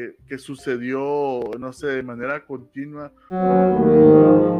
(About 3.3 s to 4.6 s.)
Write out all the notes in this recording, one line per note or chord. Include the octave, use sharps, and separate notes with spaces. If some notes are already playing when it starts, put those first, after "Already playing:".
Already playing: F#3
D#2 C4
B3 C#4
D#2
A3 B3
D#3
G#2 A3
F3
G#3
F3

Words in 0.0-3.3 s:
que, sucedió, no sé, de manera continua